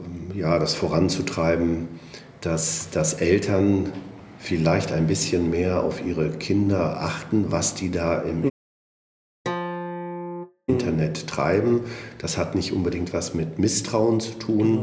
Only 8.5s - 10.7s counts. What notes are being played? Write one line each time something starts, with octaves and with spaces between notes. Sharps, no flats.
F3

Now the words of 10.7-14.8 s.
Internet treiben. Das hat nicht unbedingt was mit Misstrauen zu tun.